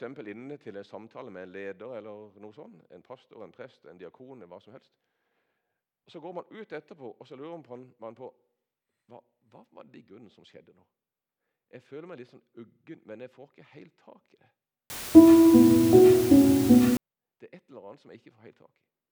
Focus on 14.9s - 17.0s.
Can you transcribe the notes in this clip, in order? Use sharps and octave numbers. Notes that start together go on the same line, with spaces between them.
E4
B3
F#4
C#4
B3